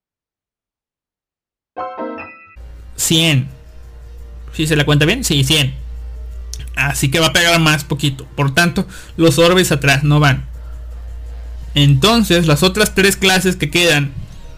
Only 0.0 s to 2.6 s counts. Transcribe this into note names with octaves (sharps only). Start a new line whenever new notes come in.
C5 F#5 C6 E6
A#3 C4 D#4 C5 E5 A#5
E6 B6 D#7 E7